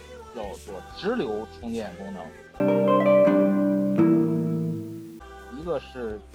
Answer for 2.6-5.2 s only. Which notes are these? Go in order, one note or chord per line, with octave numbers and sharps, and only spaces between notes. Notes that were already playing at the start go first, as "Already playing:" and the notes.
Already playing: C2 C3 G3 D4
A#4
C5
E5
D5
C2 C3 G3 D4
A2 E3 A#3 E4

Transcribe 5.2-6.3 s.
一个是